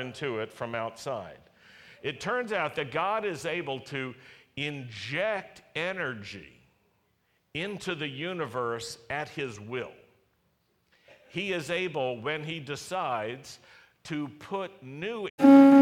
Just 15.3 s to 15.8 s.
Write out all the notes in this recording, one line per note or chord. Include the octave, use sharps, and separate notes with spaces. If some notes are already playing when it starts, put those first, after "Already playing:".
C#4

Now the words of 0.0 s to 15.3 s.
into it from outside. It turns out that God is able to inject energy into the universe at His will he is able, when he decides, to put new